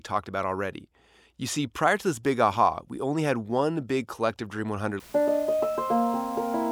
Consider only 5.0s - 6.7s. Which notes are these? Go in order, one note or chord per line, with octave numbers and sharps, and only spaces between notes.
D4
D#5
D#5
E6
C5
A#3
C4
A#4
E4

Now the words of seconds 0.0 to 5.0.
talked about already. You see, prior to this big aha, we only had one big collective Dream 100